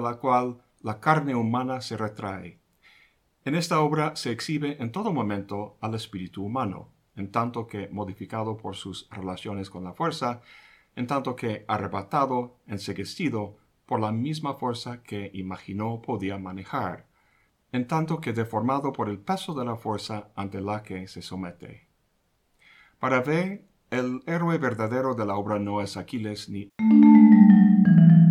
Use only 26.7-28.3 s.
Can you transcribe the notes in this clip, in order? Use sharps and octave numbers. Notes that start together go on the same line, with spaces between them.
A3
D4
A3
G#3
G3
F#3
E3
E3
F3